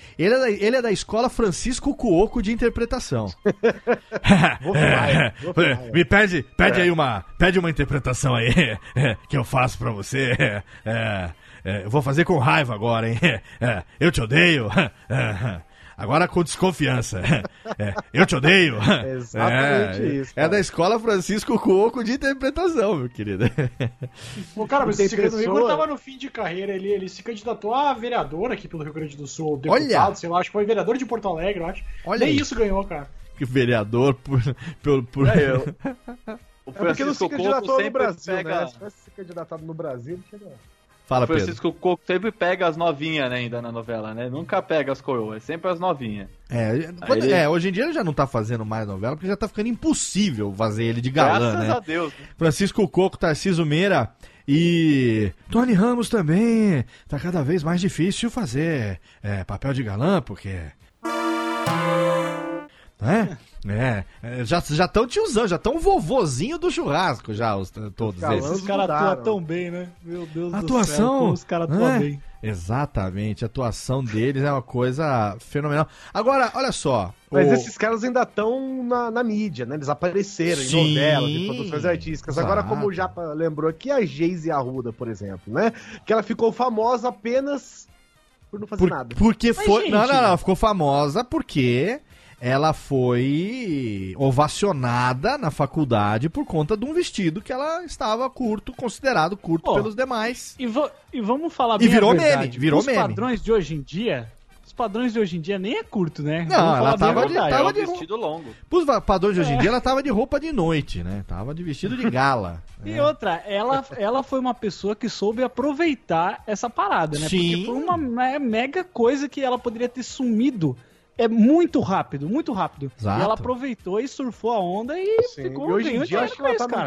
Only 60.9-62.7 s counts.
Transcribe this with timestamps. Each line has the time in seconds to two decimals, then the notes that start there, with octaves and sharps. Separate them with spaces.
61.05 A#3 E4 D5
61.66 E3 F3 C5
62.22 D4